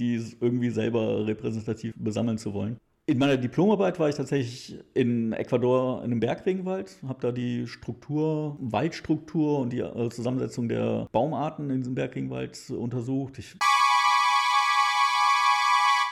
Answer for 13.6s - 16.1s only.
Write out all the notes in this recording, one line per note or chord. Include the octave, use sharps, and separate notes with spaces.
G#5 B5 C#6 D6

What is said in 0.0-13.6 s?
die irgendwie selber repräsentativ besammeln zu wollen. In meiner Diplomarbeit war ich tatsächlich in Ecuador in einem Bergregenwald, habe da die Struktur, Waldstruktur und die äh, Zusammensetzung der Baumarten in diesem Bergregenwald untersucht. Ich